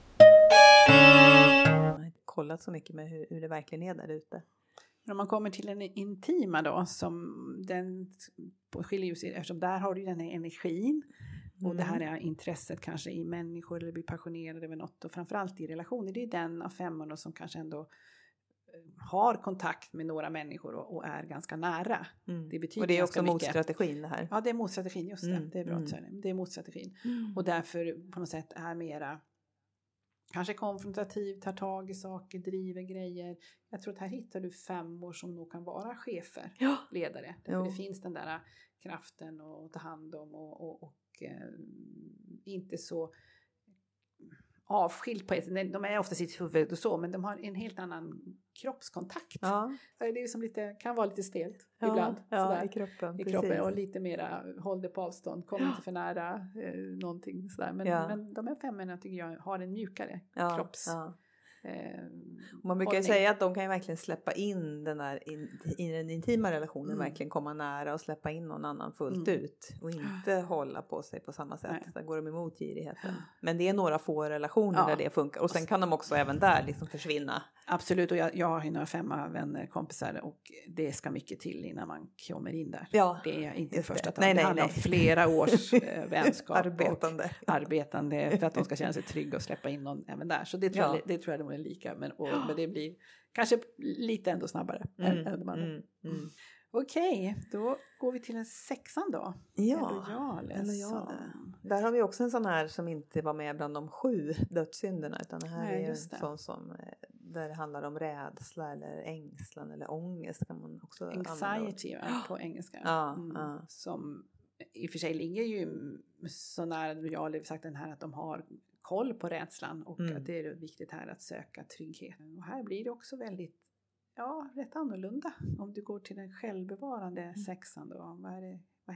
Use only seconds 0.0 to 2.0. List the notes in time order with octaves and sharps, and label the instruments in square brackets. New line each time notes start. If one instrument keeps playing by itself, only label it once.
[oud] D#5
[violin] D5 G#5
[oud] D3 [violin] C#4 E7
[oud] D#3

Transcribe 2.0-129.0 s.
har inte kollat så mycket med hur, hur det verkligen är där ute. Men om man kommer till den intima då, som den på- skiljer sig, eftersom där har du den här energin. Och det här är intresset kanske i människor eller blir passionerad över något och framförallt i relationer. Det är den av femmorna som kanske ändå eh, har kontakt med några människor och, och är ganska nära. Mm. Det betyder Och det är också motstrategin det här. Ja, det är motstrategin, just det. Mm, Det är bra mm. att säga det. Det är motstrategin. Och därför på något sätt är mera kanske konfrontativ, tar tag i saker, driver grejer. Jag tror att här hittar du femmor som nog kan vara chefer, Ja. ledare. Därför Jo. det finns den där kraften att ta hand om och, och, och eh, inte så avskilt på ett. De är ofta sitt huvud och så, men de har en helt annan kroppskontakt. Ja, Det är som lite, kan vara lite stelt ja, ibland. ja i kroppen. i precis. kroppen och lite mera håll det på avstånd, kom inte för nära eh, någonting sådär. Men, men de här femmorna tycker jag har en mjukare kropps... eh, Man brukar ju säga att de kan ju verkligen släppa in den där in, i den intima relationen, Mm. verkligen komma nära och släppa in någon annan fullt Mm. ut och inte hålla på sig på samma sätt. Nej. Där går de emot girigheten. Men det är några få relationer Ja. där det funkar och sen kan de också även där liksom försvinna. Absolut, och jag, jag har ju några femma vänner, kompisar och det ska mycket till innan man kommer in där. Ja, det är inte första taget. Det handlar om flera års eh, vänskap Arbetande. och arbetande för att de ska känna sig trygga och släppa in någon även där. Så det tror, Ja. jag, det tror jag är lika, men, och, men det blir kanske lite ändå snabbare. än- än de andra. Mm, mm. Okej, då går vi till en sexan då. Ja, Lojale. en lojale. som- Där har vi också en sån här som inte var med bland de sju dödssynderna utan det här Nej, är en sån som eh, där det handlar om rädsla eller ängslan eller ångest kan man också använda. Anxiety va, på engelska. Ja, Mm. ja. Som i och för sig ligger ju så nära lojal, sagt den här att de har koll på rädslan och Mm. att det är viktigt här att söka trygghet. Och här blir det också väldigt, ja, rätt annorlunda. Om du går till den självbevarande Mm. sexan då, vad, är det, vad